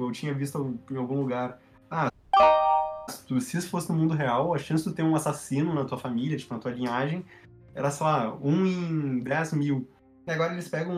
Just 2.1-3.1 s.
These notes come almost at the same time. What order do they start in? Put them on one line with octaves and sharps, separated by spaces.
G5 D6 D#5 A#5